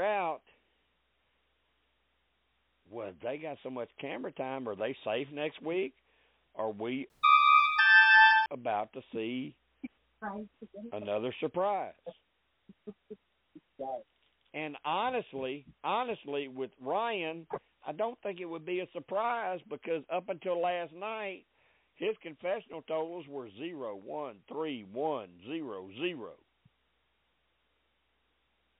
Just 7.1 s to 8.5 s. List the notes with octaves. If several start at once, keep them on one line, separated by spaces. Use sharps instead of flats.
D6 D#6
A5 G6 A6